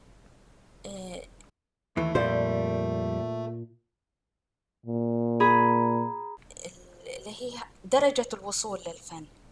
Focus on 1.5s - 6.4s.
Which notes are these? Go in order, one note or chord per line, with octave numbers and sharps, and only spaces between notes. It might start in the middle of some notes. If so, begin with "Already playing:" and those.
D#2 E3 A3
F2 A#2 G3 C5
A#2
G#4 A#5 B5